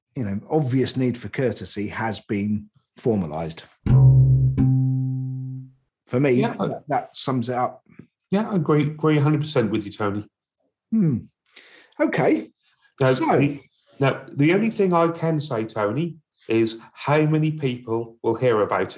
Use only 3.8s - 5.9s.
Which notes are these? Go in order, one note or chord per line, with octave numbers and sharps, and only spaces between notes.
B1 C3
C3 C4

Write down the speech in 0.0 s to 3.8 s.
you know obvious need for courtesy has been formalized.